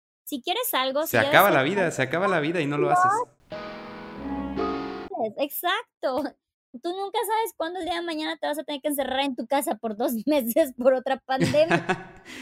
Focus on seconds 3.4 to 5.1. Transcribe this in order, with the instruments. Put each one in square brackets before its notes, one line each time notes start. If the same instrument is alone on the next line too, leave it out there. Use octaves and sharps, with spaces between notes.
[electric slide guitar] E3 G#3 A#3 [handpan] D#5
[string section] C2 C#4
[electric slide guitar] E2 F4 F#5 [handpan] E4 F5 [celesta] G4 A4 D#6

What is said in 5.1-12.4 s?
Exacto. Tú nunca sabes cuándo el día de mañana te vas a tener que encerrar en tu casa por dos meses por otra pandemia.